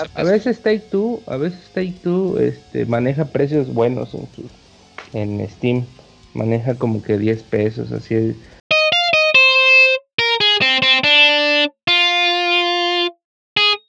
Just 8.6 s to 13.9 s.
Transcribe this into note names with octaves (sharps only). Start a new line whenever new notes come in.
D#5
F5
D#5
C5
A#4
G#4
C4
C4
D4
F4
G#4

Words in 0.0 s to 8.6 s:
11 A veces Take Two, a veces Take Two este, maneja precios buenos en, su- en Steam. Maneja como que 10 pesos, así.